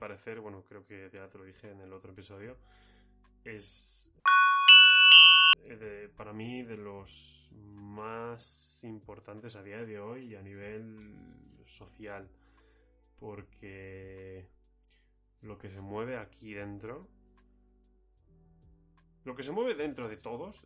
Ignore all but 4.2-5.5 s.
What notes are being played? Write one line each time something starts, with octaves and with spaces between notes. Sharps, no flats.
C#6 F#6
E7 F#7
F7 G7